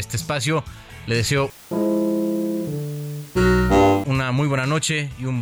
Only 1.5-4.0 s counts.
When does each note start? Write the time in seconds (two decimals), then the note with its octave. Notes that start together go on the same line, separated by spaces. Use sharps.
1.71 F3 G#3 E4
2.67 D3
3.35 B1 F#3 F6 A#6
3.70 G2 A#3 F4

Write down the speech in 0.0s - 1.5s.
este espacio. Le deseo